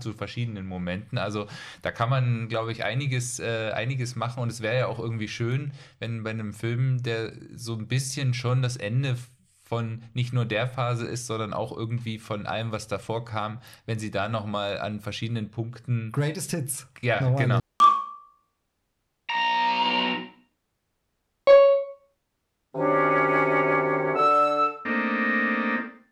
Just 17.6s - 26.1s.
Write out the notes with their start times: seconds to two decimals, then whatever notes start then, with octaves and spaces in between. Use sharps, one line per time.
17.80 C#6 D6
19.30 B1 A#5
21.47 C#5
22.74 F#2 C3 D#3 C#4 D4
24.14 D3 E6
24.85 A3 A#3 C4 D4 D#4